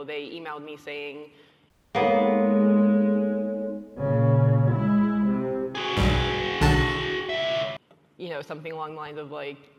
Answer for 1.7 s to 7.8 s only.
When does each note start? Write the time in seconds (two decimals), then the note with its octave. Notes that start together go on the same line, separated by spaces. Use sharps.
1.95 G#3 A#3 B3 D#4 A4 C#5
3.98 A#2 C#3
4.71 G#3 E4
5.27 C3
5.75 F#4 G#4
5.97 B1 G2
6.61 B1 D3 A5
7.29 C#3 E5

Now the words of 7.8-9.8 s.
you know, something along the lines of like,